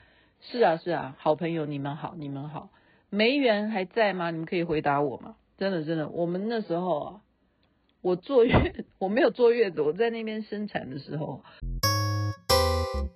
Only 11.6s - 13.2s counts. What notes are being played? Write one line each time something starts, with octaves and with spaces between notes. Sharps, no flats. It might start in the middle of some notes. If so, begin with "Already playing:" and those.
F1
G#2 C#5
E2 G4 B4 C5
C#2